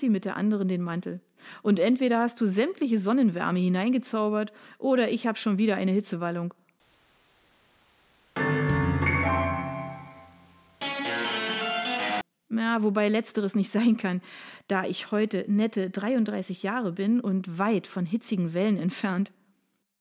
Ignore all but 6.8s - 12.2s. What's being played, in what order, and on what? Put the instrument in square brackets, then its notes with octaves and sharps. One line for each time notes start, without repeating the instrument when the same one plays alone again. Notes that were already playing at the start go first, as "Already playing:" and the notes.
[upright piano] G#1 D3 A6
[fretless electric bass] F2 C#3
[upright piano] G1 C#7
E5 G5 C6
[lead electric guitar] C#4
A#2
A3
A3
F5
B3
G#2